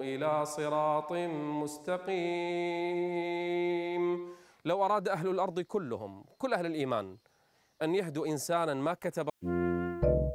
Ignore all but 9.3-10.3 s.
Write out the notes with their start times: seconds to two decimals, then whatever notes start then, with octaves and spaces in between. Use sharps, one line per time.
9.43 F2 F4
10.02 F1 C2 D3 B4 D5 D#5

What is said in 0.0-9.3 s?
إلى صراط مستقيم. لو أراد أهل الأرض كلهم كل أهل الإيمان أن يهدوا إنسانا ما كتب